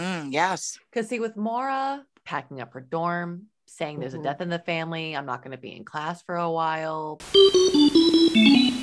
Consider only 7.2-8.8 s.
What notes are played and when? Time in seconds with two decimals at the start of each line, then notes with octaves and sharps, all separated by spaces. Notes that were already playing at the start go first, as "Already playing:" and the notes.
7.34 G4
7.54 F#4
7.74 D4
7.95 E4
8.14 E4
8.35 A3
8.46 C#4
8.55 B3